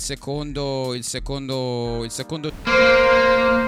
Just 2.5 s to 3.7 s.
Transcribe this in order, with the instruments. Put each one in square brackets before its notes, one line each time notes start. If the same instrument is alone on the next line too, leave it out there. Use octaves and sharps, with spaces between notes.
[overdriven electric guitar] A#3 [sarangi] C5